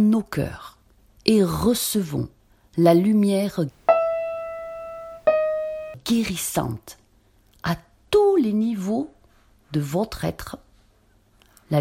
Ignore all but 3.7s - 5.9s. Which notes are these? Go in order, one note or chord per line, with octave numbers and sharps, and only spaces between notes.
E5
D#5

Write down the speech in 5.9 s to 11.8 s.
guérissante à tous les niveaux de votre être la